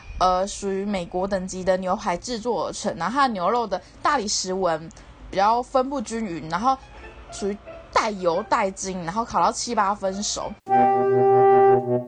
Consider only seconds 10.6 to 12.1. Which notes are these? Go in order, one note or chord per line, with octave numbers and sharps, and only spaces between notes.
B2 G4
B2
B2
B2
B2
B2
B2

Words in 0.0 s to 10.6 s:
呃，属于美国等级的牛排制作而成，然后它的牛肉的大理石纹比较分布均匀，然后属于带油带筋，然后烤到七八分熟。